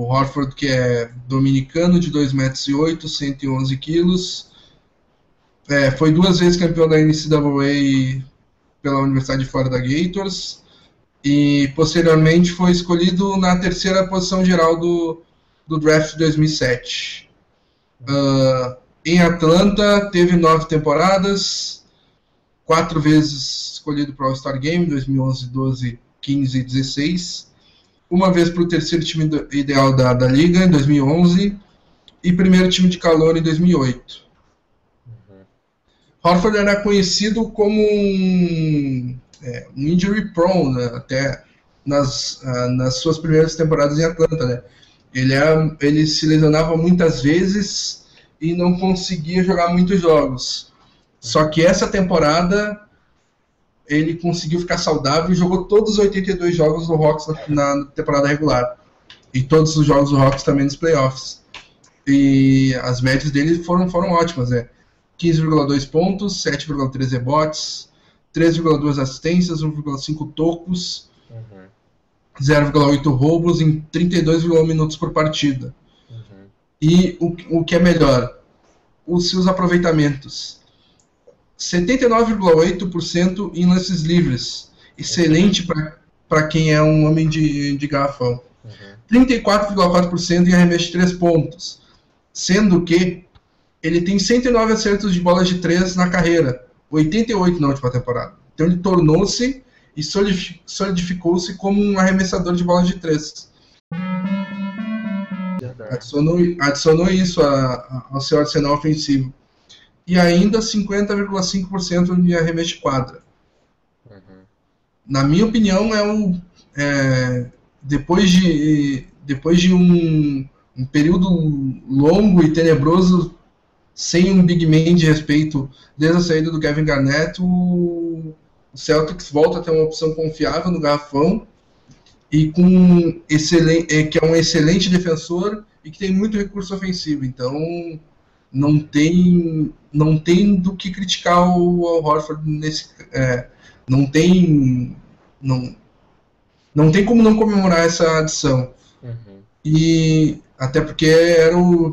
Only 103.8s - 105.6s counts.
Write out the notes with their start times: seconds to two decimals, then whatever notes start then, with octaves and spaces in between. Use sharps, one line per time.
103.92 E3
103.97 F#3
104.24 G3
104.51 G3
104.78 A3
105.04 G3
105.31 F#3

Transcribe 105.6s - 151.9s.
Adicionou, adicionou isso a, a, ao seu arsenal ofensivo. E ainda 50,5% de arremesso de quadra. Uhum. Na minha opinião, é o. É, depois de, depois de um, um período longo e tenebroso sem um big man de respeito desde a saída do Kevin Garnett, o Celtics volta a ter uma opção confiável no garrafão e com excelente, é, que é um excelente defensor e que tem muito recurso ofensivo. Então não tem não tem do que criticar o Al Horford nesse é, não tem não não tem como não comemorar essa adição. Uhum. E até porque era o